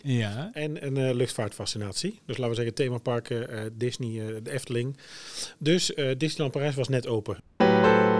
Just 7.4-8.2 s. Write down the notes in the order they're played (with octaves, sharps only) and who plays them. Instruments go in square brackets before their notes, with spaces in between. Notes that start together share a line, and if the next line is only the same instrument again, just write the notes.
[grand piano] A2 F#3 G4 B4
A4 C5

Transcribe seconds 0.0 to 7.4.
Ja. En een eh, luchtvaartfascinatie. Dus laten we zeggen themaparken, Disney, de Efteling. Dus Disneyland Parijs was net open.